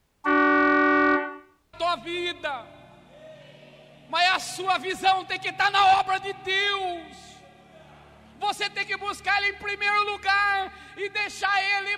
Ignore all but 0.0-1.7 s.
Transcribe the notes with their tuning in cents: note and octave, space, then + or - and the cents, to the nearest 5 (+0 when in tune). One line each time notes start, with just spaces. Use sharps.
D4 +0 F#4 +35